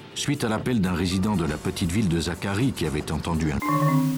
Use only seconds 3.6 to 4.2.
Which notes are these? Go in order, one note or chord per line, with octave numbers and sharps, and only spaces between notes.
D4
D#3
D3
D#3
C4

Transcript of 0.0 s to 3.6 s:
suite à l'appel d'un résident de la petite ville de Zachary qui avait entendu un